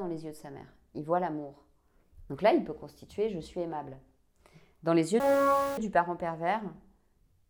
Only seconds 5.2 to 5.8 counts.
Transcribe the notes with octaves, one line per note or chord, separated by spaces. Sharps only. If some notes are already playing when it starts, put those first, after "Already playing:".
Already playing: C#4 C#5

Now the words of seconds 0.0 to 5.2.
dans les yeux de sa mère. Il voit l'amour. Donc là, il peut constituer je suis aimable. Dans les yeux